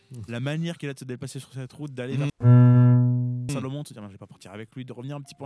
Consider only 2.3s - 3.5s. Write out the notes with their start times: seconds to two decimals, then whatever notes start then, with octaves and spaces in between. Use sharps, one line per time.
2.42 B2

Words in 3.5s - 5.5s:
Salomon, de se dire je vais pas partir avec lui, de revenir un petit peu